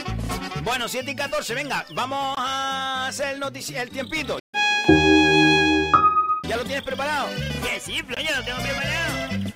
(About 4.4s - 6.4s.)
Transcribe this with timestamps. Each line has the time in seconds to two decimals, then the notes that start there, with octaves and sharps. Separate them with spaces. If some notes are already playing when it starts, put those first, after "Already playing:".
4.55 G#5
4.88 D#2 G#5
5.94 D#6